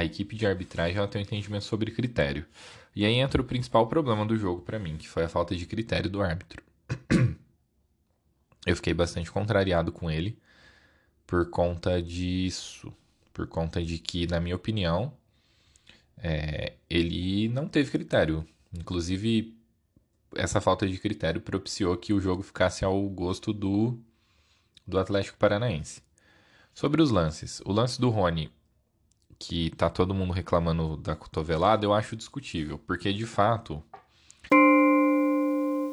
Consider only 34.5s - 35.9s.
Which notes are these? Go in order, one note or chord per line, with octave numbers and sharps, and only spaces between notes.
D4 C5 C6 C7 D7